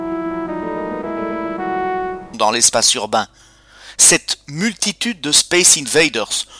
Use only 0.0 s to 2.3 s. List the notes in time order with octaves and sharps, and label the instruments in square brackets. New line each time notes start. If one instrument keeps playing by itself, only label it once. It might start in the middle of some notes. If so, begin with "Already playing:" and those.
Already playing: [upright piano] E3 F#3 [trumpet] E4
[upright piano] F3
F3
E3 F#3
[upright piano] F3 G3 [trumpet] D#4
[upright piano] G3 A3
G#3 A#3
A3 B3
[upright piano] G#3 A#3 [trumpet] E4
[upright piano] G3 A3
G3 A3
F3 G3
[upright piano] E3 F#3 [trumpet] F#4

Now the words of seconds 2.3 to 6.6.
dans l'espace urbain, cette multitude de Space Invaders